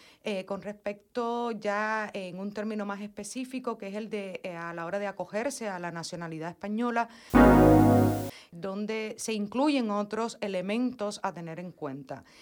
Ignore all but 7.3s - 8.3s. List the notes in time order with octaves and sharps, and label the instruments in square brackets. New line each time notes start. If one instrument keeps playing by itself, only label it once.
[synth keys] G#1 B3 C#4 D#4 F#4 F5